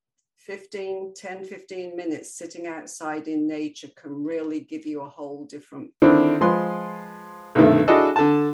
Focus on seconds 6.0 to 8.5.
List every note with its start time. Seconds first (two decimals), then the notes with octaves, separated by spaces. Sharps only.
6.02 D3 D#3 C4 D4 E4
6.41 F3 G#3 B4 C6
7.55 B1 G2 C3 D#3 A3
7.88 D4 E4 F#4 G#4 A4 D#5
8.16 D3 A5